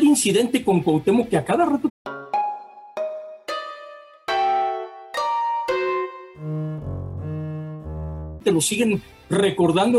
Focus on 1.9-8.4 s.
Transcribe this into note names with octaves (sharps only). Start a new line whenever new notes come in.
C#3
G#5
D#5
D5 D#5
F#4 A4 E5 G5
D5 A#5
F#4 C5
D#3
F#1
D#3
D#2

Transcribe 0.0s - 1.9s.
incidente con Cuauhtémoc, que a cada rato